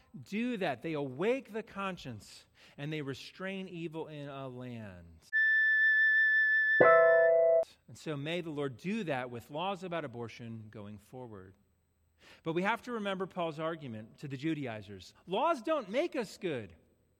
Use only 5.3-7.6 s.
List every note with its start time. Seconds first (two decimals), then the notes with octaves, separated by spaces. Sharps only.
5.33 A6
6.81 B4 C5 E5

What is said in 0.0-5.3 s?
do that, they awake the conscience and they restrain evil in a land.